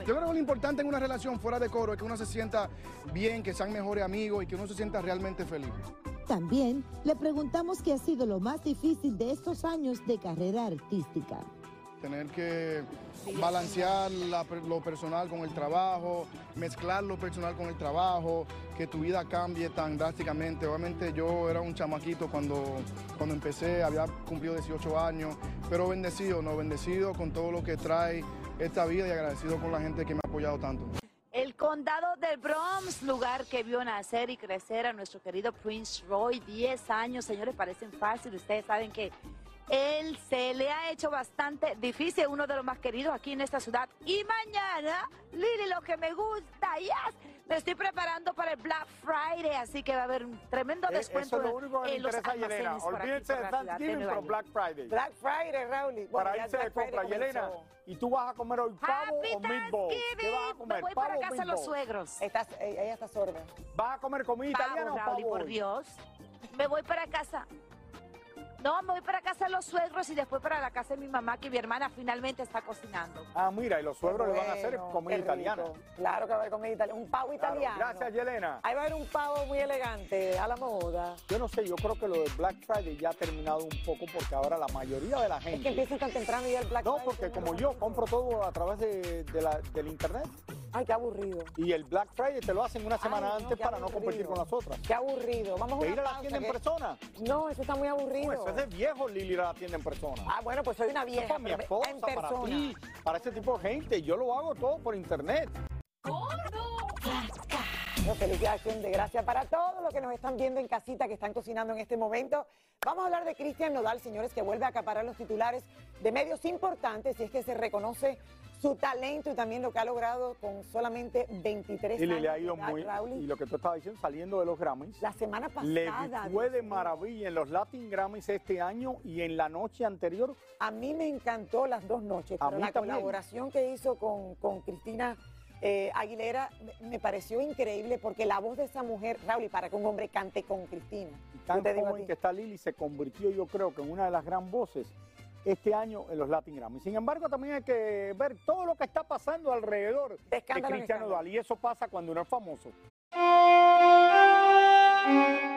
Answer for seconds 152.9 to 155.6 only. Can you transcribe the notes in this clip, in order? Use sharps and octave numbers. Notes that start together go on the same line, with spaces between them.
F4
F4
G4
G4
C#4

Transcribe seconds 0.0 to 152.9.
Yo creo que lo importante en una relación fuera de coro es que uno se sienta bien, que sean mejores amigos y que uno se sienta realmente feliz. También le preguntamos qué ha sido lo más difícil de estos años de carrera artística. Tener que balancear lo personal con el trabajo, mezclar lo personal con el trabajo, que tu vida cambie tan drásticamente. Obviamente yo era un chamaquito cuando, cuando empecé, había cumplido 18 años, pero bendecido, no bendecido con todo lo que trae esta vida y agradecido con la gente que me ha apoyado tanto. El condado del Bronx, lugar que vio nacer y crecer a nuestro querido Prince Roy, 10 años, señores, parecen fáciles. Ustedes saben que él se le ha hecho bastante difícil, uno de los más queridos aquí en esta ciudad. Y mañana, Lili, lo que me gusta, yes, me estoy preparando para el Black Friday, así que va a haber un tremendo Eh, descuento Eso es lo único que le en los interesa a Yelena. Olvídense de Thanksgiving, pero. Black Friday. Black Friday, Raúl. Bueno, Para irse de compra, Yelena. ¿Y tú vas a comer hoy pavo o meatballs? ¿Qué vas a comer? Me voy ¿Pavo para casa de los suegros. Estás, eh, ella está sorda. ¿Vas a comer comida italiana o pavo por? Dios. Me voy para casa. No, me voy para casa de los suegros y después para la casa de mi mamá, que mi hermana finalmente está cocinando. Ah, mira, y los suegros le van a hacer Bueno, comida italiana. Claro que va a haber comida italiana. Un pavo Claro, italiano. Gracias, Yelena. Ahí va a haber un pavo muy elegante, a la moda. Yo no sé, yo creo que lo de Black Friday ya ha terminado un poco porque ahora la mayoría de la gente... Es que empiezan tan temprano ya el Black No, Friday. porque que uno como no- yo compro todo a través de, de la- del internet, Ay, qué aburrido. Y el Black Friday te lo hacen una semana Ay, no, antes para no competir con las otras. Qué aburrido. Vamos a ¿De una ir a la pausa, tienda en persona? No, eso está muy aburrido. No, eso es de viejo, Lili, ir a la tienda en persona. Ah, bueno, pues soy una Eso es vieja. para mi esposa, en para ti, para ese tipo de gente. Yo lo hago todo por internet. Bueno, feliz día de acción de gracias para todos los que nos están viendo en casita, que están cocinando en este momento. Vamos a hablar de Cristian Nodal, señores, que vuelve a acaparar los titulares de medios importantes y es que se reconoce su talento y también lo que ha logrado con solamente 23 Y años. le, le ha ido muy. Y lo que tú estabas diciendo, saliendo de los Grammys. La semana Le pasada. fue Dios de maravilla en los Latin Grammys este año y en la noche anterior. A mí me encantó las dos noches, A pero mí la también. colaboración que hizo con, con Cristina eh, Aguilera me, pareció increíble porque la voz de esa mujer, Raúl, y para que un hombre cante con Cristina. Tan digo a joven que está Lili se convirtió, yo creo, que en una de las gran voces este año en los Latin Grammys. Sin embargo, también hay que ver todo lo que está pasando alrededor de, Cristiano. Nodal. Y eso pasa cuando uno es famoso.